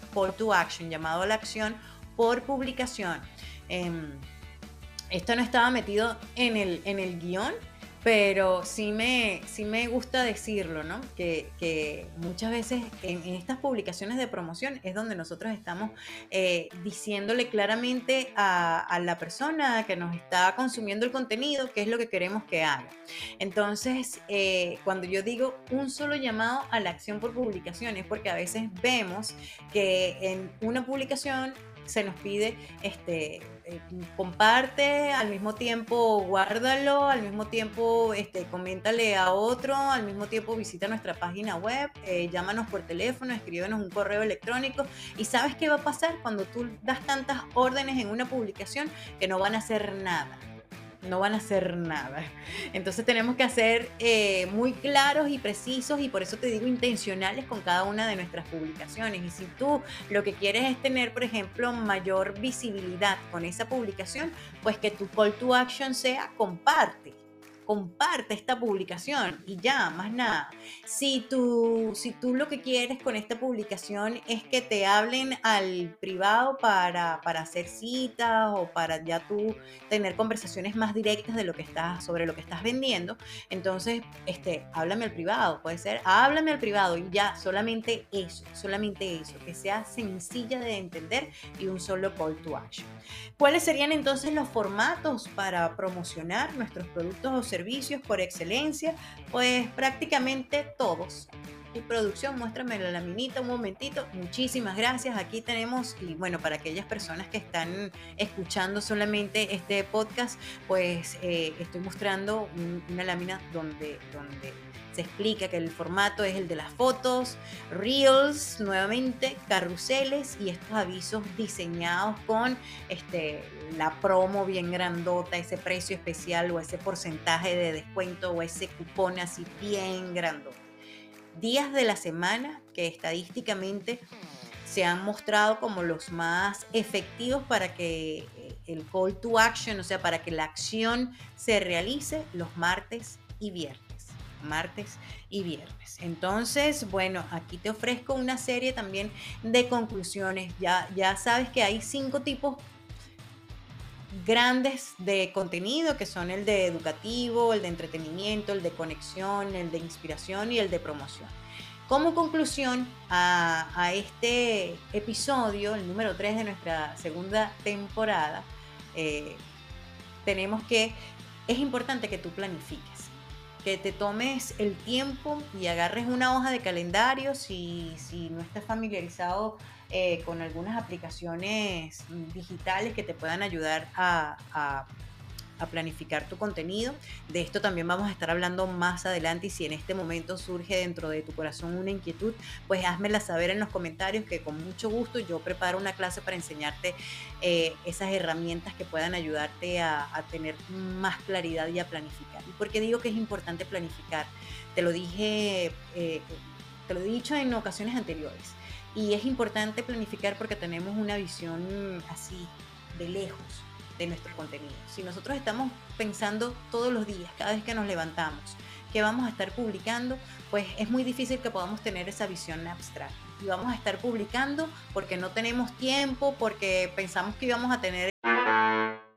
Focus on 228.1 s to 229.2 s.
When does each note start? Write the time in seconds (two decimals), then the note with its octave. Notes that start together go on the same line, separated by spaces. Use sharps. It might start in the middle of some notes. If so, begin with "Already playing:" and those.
228.24 A#2
228.35 B3
228.45 A2